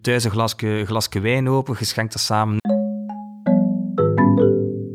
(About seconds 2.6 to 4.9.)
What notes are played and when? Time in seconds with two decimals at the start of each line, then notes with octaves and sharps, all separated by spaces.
2.65 G#3 C#5
3.09 G#5
3.46 F3 G3 B3 C#5
3.98 G#2 D#3 G#4 B4 E6
4.17 A2 G3 B3 C#4 B5 A6
4.38 G4 A4 B4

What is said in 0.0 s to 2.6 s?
thuis een glasje, wijn open, je schenkt er samen